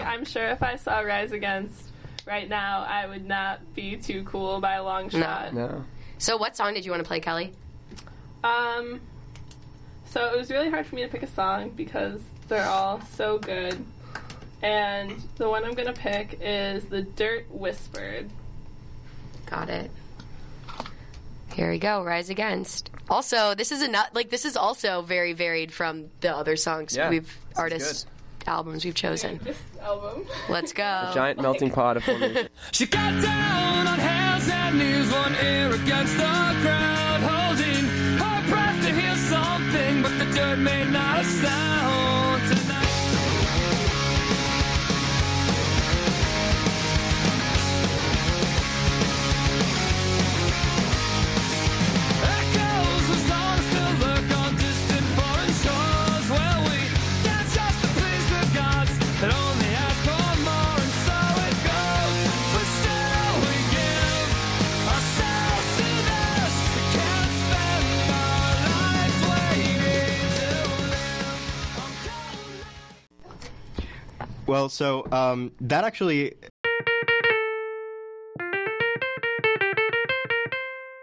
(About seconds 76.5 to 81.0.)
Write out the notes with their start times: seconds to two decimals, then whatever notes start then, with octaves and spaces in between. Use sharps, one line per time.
76.64 A#4
76.87 A#4
77.08 A#4
77.24 A#4
77.30 A4
78.40 F4
78.53 G4
78.66 A4
78.80 A#4
79.02 C5
79.23 A#4
79.44 A4
79.61 G4
79.77 A4
79.93 A#4
80.09 C5
80.30 A#4
80.52 C5